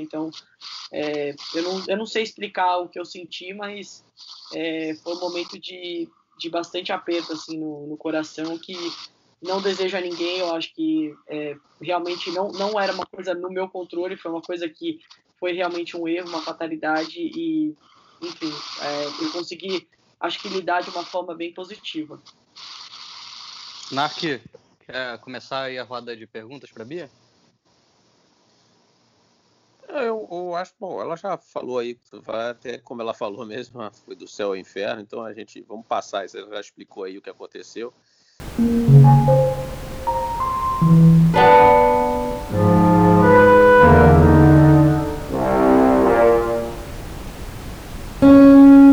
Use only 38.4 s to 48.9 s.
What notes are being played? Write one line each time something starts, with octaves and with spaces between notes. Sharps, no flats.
A#3
C#3
G#5
C5
A#5
C6
E3
B3 D4 B4
G#2 F3
B4
E2 D3 A#3
D3 D#4
C2
A#2
C#4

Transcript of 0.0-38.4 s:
Então, é, eu, não, eu não sei explicar o que eu senti, mas é, foi um momento de, de bastante aperto, assim, no, no coração, que não desejo a ninguém, eu acho que é, realmente não, não era uma coisa no meu controle, foi uma coisa que foi realmente um erro, uma fatalidade e, enfim, é, eu consegui, acho que lidar de uma forma bem positiva. Nark, quer começar aí a roda de perguntas para Bia? É, eu, eu, acho, bom, ela já falou aí, até como ela falou mesmo, foi do céu ao inferno, então a gente, vamos passar, você já explicou aí o que aconteceu.